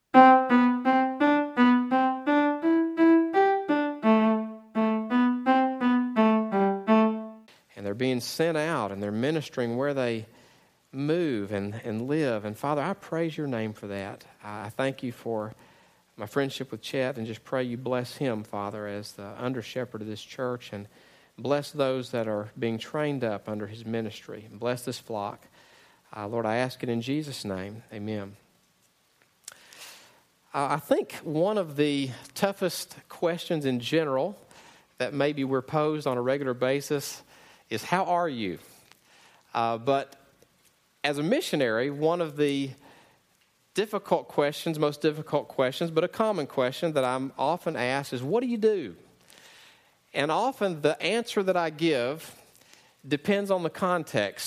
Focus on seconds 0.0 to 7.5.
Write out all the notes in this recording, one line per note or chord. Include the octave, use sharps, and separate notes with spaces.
C4
B3
C4
D4
B3
C4
D4
E4
E4
G4
D4
A3
A3
B3
C4
B3
A3
G3
A3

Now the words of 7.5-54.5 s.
and they're being sent out, and they're ministering where they move and, and live. And Father, I praise your name for that. I thank you for my friendship with Chet and just pray you bless him, Father, as the under shepherd of this church and bless those that are being trained up under his ministry. And bless this flock. Uh, Lord, I ask it in Jesus' name. Amen. Uh, I think one of the toughest questions in general that maybe we're posed on a regular basis is how are you? Uh, but as a missionary, one of the difficult questions, most difficult questions, but a common question that I'm often asked is, What do you do? And often the answer that I give depends on the context.